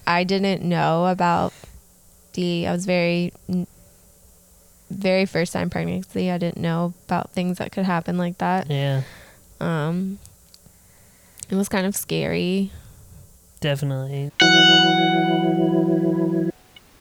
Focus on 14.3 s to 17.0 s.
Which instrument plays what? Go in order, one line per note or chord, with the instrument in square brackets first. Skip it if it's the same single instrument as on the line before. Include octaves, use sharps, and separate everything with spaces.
[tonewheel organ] E3 F#3 E4 [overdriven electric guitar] F#5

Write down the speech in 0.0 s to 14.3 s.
I didn't know about the. I was very, very first time pregnancy. I didn't know about things that could happen like that. Yeah, Um. It was kind of scary. definitely.